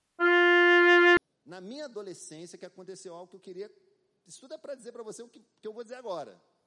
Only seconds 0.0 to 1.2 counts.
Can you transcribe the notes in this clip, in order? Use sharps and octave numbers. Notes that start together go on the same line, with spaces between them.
F4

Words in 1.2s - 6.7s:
na minha adolescência, que aconteceu algo que eu queria. Isso tudo é para dizer para você o que, que eu vou dizer agora.